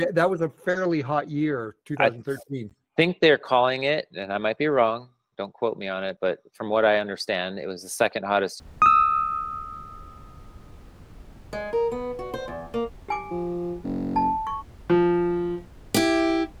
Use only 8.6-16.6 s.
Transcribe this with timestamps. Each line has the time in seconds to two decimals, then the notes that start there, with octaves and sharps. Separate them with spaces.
8.82 D#6 E6
11.53 G#3
11.73 A#4
11.92 B3
12.19 F#4
12.34 C5
12.48 E2
12.74 A#3
13.08 G4 G#5 D6
13.31 F3
13.84 F#1
14.16 A5
14.47 C#6
14.90 F3
15.94 E4 G4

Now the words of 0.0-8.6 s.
day- That was a fairly hot year, 2013. I think they're calling it, and I might be wrong. Don't quote me on it, but from what I understand, it was the second hottest